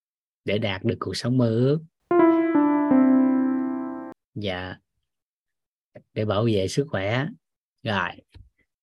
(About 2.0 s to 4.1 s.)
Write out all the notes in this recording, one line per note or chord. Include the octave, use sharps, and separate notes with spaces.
F4
E4
D4
C4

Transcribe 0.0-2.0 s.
Để đạt được cuộc sống mơ ước.